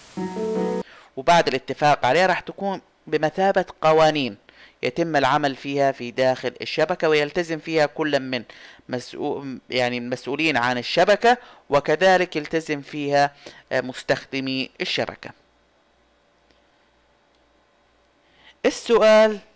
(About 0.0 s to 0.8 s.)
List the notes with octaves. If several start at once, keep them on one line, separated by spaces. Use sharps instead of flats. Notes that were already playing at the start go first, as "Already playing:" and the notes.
F#3
A3
F#3 B3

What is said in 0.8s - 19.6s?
وبعد الاتفاق عليها راح تكون بمثابة قوانين يتم العمل فيها في داخل الشبكة ويلتزم فيها كل من مسؤول يعني المسؤولين عن الشبكة وكذلك يلتزم فيها آه، مستخدمي الشبكة. السؤال